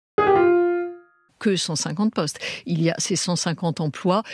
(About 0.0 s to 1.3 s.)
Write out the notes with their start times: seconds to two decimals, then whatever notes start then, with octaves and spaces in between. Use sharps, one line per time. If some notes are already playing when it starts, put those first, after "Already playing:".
0.18 G#4
0.27 G4
0.36 F4